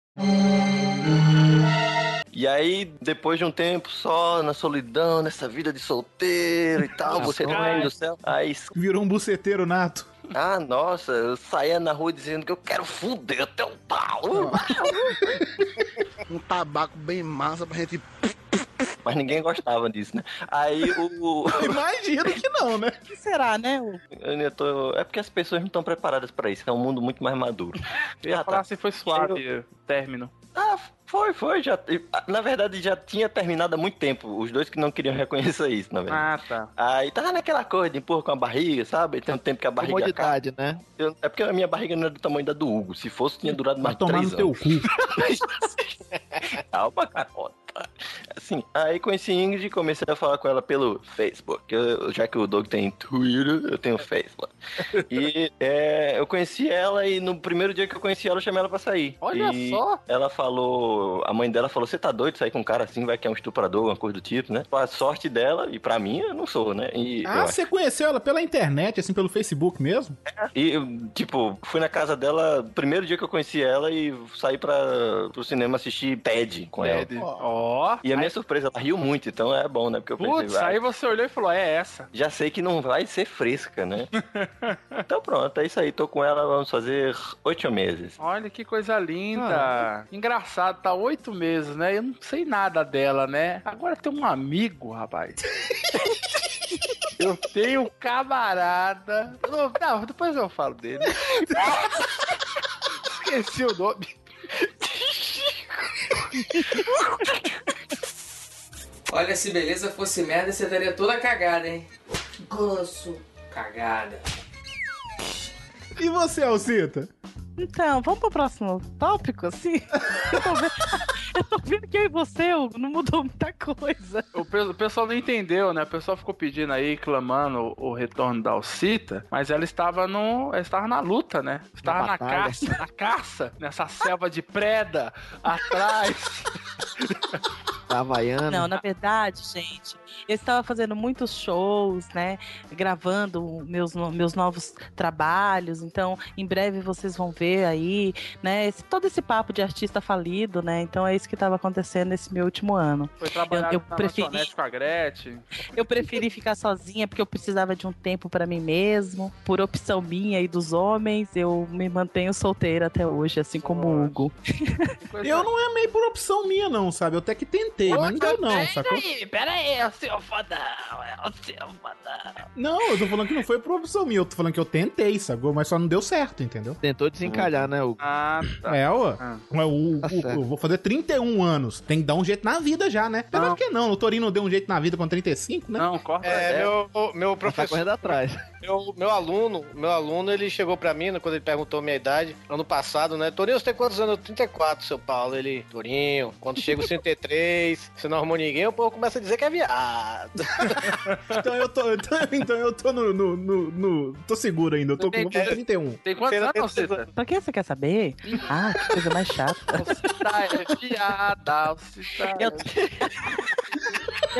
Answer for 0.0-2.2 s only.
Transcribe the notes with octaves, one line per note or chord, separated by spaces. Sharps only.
C#3 G3 G5 C7
D#3 A4 F#6
E5 F5 A#5